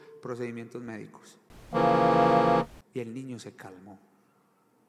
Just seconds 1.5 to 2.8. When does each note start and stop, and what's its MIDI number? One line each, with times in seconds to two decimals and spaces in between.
1.73 2.61 49
1.73 2.61 52
1.73 2.61 53
1.73 2.61 58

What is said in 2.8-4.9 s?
Y el niño se calmó.